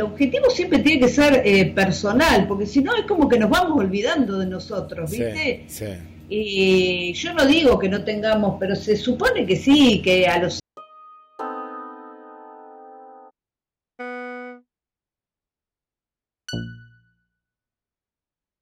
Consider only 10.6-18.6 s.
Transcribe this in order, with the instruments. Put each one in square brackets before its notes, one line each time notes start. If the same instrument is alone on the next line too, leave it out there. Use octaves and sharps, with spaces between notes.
[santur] D#5
B3 C4 D#4 A4
[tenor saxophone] B3
[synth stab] A#1 F#6